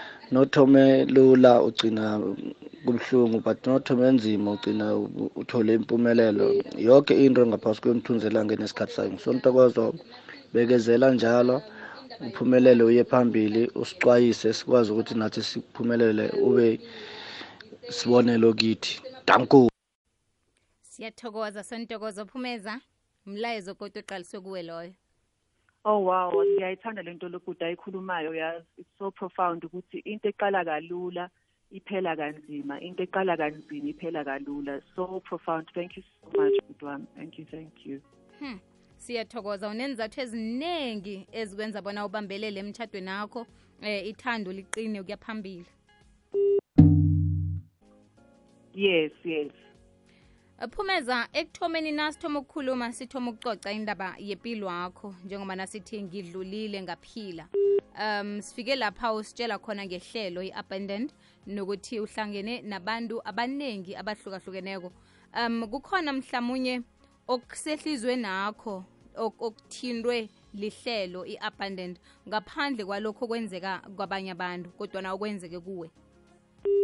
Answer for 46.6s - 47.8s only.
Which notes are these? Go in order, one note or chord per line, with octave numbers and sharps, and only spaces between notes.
F#2 D#3 B3 D4